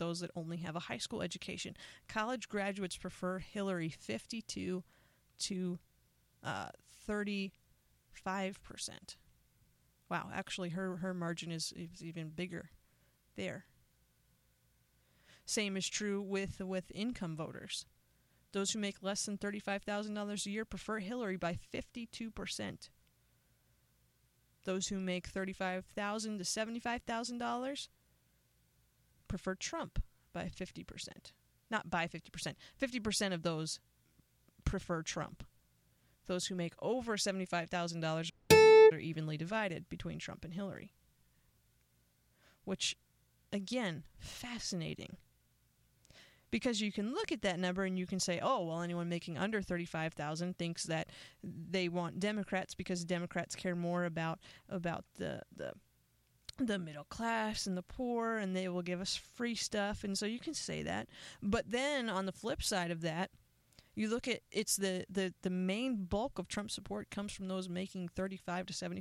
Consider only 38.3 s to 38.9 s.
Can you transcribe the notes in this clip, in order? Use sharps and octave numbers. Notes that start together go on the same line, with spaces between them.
A4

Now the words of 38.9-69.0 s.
are evenly divided between Trump and Hillary. Which, again, fascinating because you can look at that number and you can say, oh, well, anyone making under 35,000 thinks that they want Democrats because Democrats care more about about the the the middle class and the poor and they will give us free stuff and so you can say that. But then on the flip side of that, you look at it's the, the, the main bulk of Trump support comes from those making thirty five to seventy